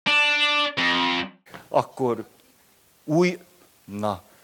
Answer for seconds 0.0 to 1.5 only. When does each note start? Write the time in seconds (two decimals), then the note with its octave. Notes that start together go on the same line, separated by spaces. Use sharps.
0.07 D4
0.78 F2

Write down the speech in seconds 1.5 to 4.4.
akkor új, na,